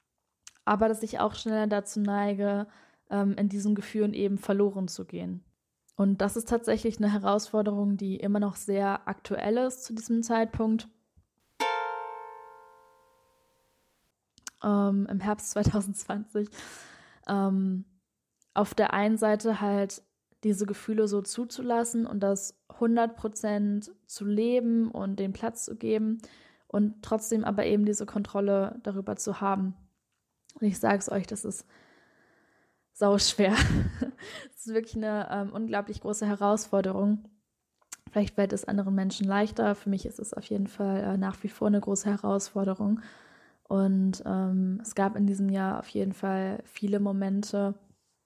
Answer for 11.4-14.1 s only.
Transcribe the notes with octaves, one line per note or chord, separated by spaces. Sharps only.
A4 A#4 C5 F5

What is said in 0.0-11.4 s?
aber dass ich auch schneller dazu neige, ähm, in diesen Gefühlen eben verloren zu gehen. Und das ist tatsächlich eine Herausforderung, die immer noch sehr aktuell ist zu diesem Zeitpunkt,